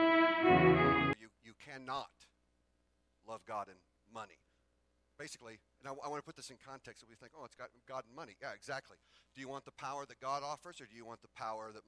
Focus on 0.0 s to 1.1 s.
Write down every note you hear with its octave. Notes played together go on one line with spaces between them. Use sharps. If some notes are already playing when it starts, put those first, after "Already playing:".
Already playing: E4
E2 C#3 E3 F#4
G#4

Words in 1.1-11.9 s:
You, you cannot love God and money. Basically, and I, I want to put this in context that we think, oh, it's got God and money. Yeah, exactly. Do you want the power that God offers, or do you want the power that